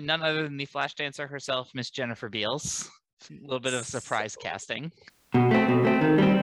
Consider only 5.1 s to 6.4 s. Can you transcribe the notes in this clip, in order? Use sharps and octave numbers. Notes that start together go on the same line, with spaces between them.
B2
A3 C4
B2
A3 C4
D#3
G3 C4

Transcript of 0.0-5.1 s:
none other than the Flash dancer herself, Miss Jennifer Beals. A little bit of surprise So- casting.